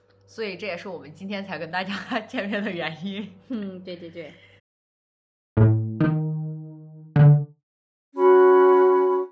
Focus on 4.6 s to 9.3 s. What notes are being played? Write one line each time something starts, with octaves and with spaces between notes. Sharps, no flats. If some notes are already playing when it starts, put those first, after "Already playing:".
A2
D#3
D3
C#4 F#4 B5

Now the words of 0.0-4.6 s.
所以这也是我们今天才跟大家见面的原因。嗯，对对对。